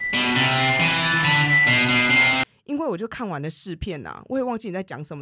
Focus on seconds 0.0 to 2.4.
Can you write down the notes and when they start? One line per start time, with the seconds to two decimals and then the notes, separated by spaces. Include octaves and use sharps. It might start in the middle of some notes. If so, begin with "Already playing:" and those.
Already playing: B6
0.14 B2
0.36 C3 A6
0.59 C7
0.80 E3
1.02 A6
1.24 D3 B6
1.46 B6
1.67 B2 C7
1.89 B2 C7
2.10 C3 C7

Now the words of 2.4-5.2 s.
：“因为我就看完了试片啊，我也忘记你在讲什么。